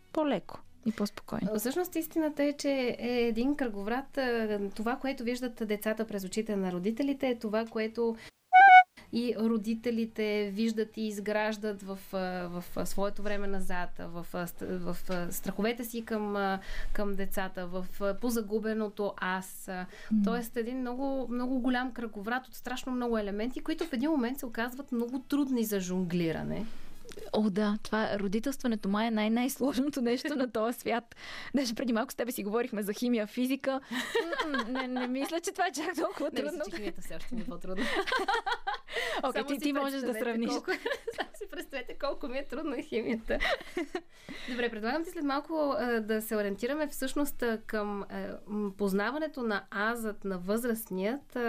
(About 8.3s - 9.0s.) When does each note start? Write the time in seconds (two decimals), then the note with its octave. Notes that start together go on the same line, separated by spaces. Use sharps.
8.53 F#5
8.61 G5
8.69 F#5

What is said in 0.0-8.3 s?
по-леко и по-спокойно. Всъщност истината е, че е един кръговрат. Това, което виждат децата през очите на родителите, е това, което